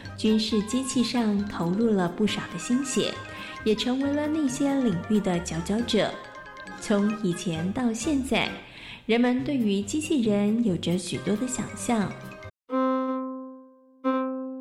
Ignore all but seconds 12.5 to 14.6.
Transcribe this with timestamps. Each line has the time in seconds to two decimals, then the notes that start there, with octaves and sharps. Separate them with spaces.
12.70 C4
14.05 C4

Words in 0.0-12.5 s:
军事机器上投入了不少的心血，也成为了那些领域的佼佼者。从以前到现在，人们对于机器人有着许多的想象，